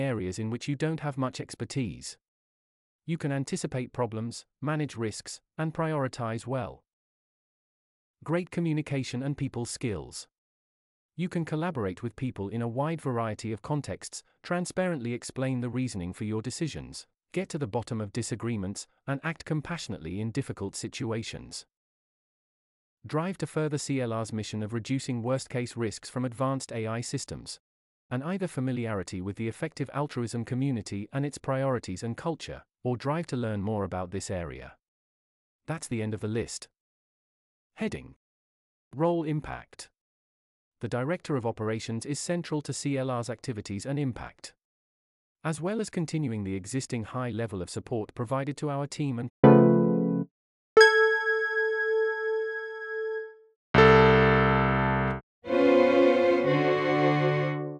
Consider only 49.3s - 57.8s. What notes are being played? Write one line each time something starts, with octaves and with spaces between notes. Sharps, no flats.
C#3 F3 A3 B3 B4
A4 G#6
C2 A4
B3 C#4 F4 B4 C5
D3 F#4 C5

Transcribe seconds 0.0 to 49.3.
areas in which you don't have much expertise. You can anticipate problems, manage risks, and prioritize well. Great communication and people skills. You can collaborate with people in a wide variety of contexts, transparently explain the reasoning for your decisions, get to the bottom of disagreements, and act compassionately in difficult situations. Drive to further CLR's mission of reducing worst case risks from advanced AI systems. And either familiarity with the effective altruism community and its priorities and culture, or drive to learn more about this area. That's the end of the list. Heading Role Impact The Director of Operations is central to CLR's activities and impact. As well as continuing the existing high level of support provided to our team and